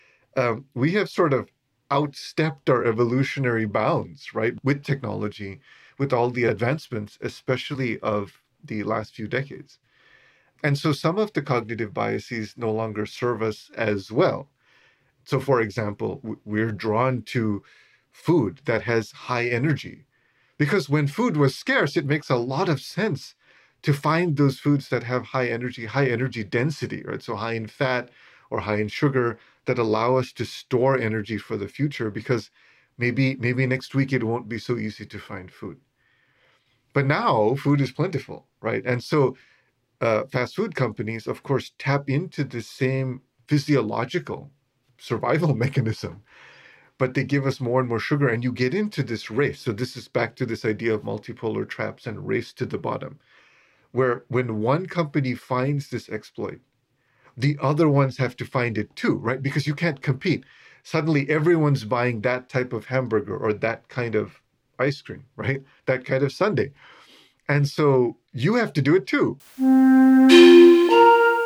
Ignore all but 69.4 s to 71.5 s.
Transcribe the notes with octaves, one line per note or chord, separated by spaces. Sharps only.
C4
F4
A#4 A#5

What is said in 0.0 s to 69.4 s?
Um, we have sort of outstepped our evolutionary bounds, right, with technology with all the advancements, especially of the last few decades. And so some of the cognitive biases no longer serve us as well. So, for example, we're drawn to food that has high energy because when food was scarce, it makes a lot of sense to find those foods that have high energy, high energy density, right? So, high in fat or high in sugar that allow us to store energy for the future because maybe maybe next week it won't be so easy to find food. But now food is plentiful, right? And so uh, fast food companies, of course, tap into the same physiological survival mechanism, but they give us more and more sugar, and you get into this race. So this is back to this idea of multipolar traps and race to the bottom, where when one company finds this exploit, the other ones have to find it too, right? Because you can't compete suddenly everyone's buying that type of hamburger or that kind of ice cream, right? That kind of sundae. And so you have to do it too.